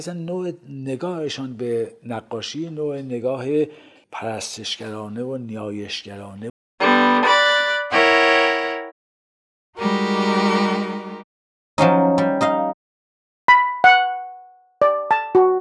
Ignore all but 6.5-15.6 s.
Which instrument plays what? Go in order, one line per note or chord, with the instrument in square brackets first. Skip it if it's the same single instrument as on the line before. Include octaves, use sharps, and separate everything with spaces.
[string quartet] D3 G3 B3
D5 B5 F#6 A6
E4 A#4 C#5 F#5 G5
G3 G#3 D#4 F#4 G4 A#4
[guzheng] F3 F#3 C#4 D#4
G3
D#4 D#5 F5
[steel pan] B5
F#5
D5
A5
F#4